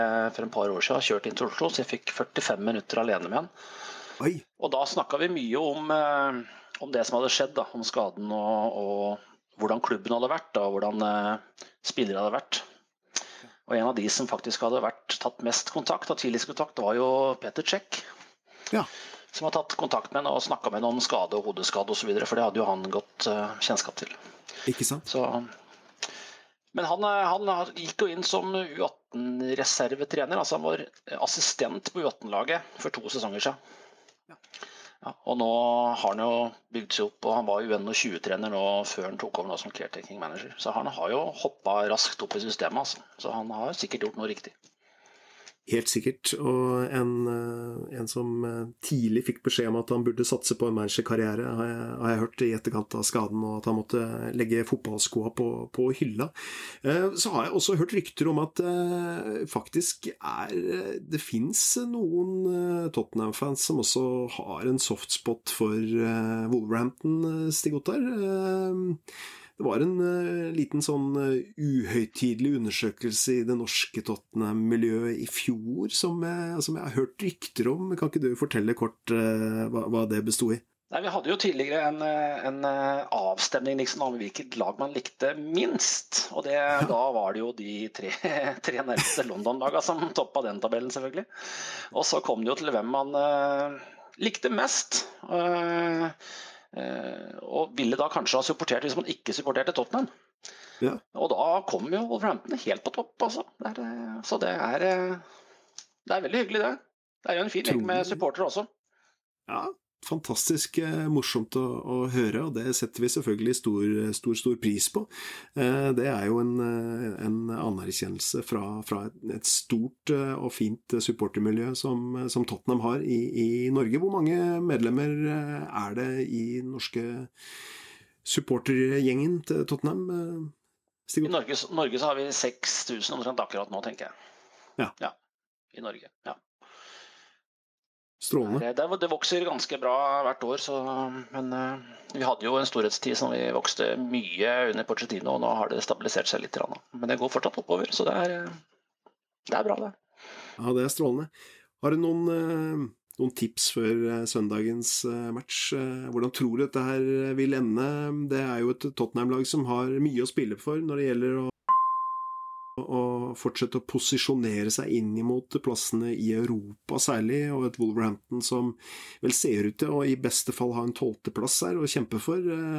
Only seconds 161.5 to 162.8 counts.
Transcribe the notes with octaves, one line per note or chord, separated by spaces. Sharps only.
C6